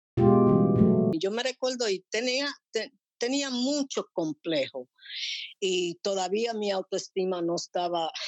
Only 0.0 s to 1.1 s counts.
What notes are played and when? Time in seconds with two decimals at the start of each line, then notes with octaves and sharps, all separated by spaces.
0.17 B2 G#3 F4 G4
0.47 C#3 E3 G3
0.76 A#2 F#3 A3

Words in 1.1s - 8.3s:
Y yo me recuerdo y tenía, tenía mucho complejo. Y todavía mi autoestima no estaba,